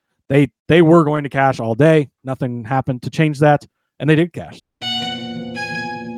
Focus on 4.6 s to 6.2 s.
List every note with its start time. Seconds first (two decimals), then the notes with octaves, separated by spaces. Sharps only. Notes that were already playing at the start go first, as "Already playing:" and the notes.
4.81 A#2 F#5
5.00 F3 B3
5.17 A#2
5.36 F3 B3
5.54 A#2 G#5
5.72 F3 B3
5.91 A#2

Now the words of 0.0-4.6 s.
they they were going to cash all day. Nothing happened to change that, and they did cash.